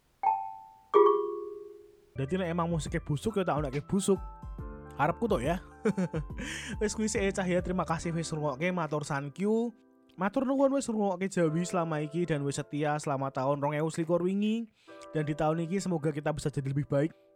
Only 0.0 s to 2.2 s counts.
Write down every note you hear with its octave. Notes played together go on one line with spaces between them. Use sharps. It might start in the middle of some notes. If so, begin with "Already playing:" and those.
G5 A5
F4 G4 G#4 D6
C#6